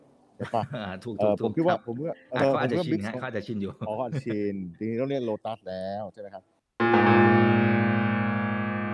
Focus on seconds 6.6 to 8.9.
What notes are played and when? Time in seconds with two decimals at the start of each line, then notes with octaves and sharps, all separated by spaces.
6.80 A#2
6.94 G#2
7.06 A#2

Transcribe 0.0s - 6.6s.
ใช่ปะอ่าถูกเอถูอกผถูมกคิดว่ารับผมว่าอะเขาอาจจะผมชินว่าฮะเขาอาจจะชินอยู่อ๋อชินจริงๆต้องเรียกโลตัสแล้วใช่ไหมครับ